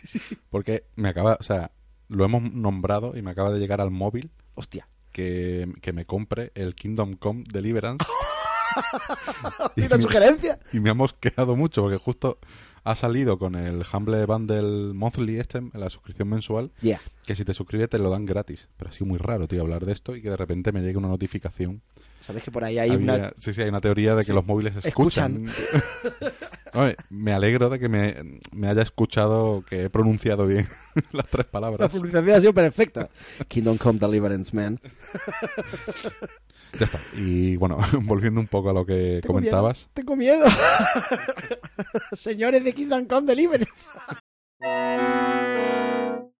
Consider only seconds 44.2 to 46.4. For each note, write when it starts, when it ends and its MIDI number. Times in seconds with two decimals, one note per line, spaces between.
44.63 46.22 47
44.63 46.22 59
44.63 44.95 76
44.63 44.95 82
44.97 45.42 60
44.97 45.42 66
45.55 46.16 57
45.55 46.16 61
45.55 46.16 70